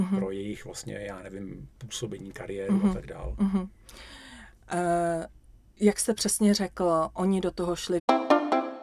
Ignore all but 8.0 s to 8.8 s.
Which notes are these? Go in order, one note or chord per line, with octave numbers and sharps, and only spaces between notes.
C4 E4
D4 F4
C4 E4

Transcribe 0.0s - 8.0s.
uh-huh. pro jejich vlastně, já nevím, působení, kariéru uh-huh. a tak dál? Uh-huh. Uh, jak jste přesně řekl, oni do toho šli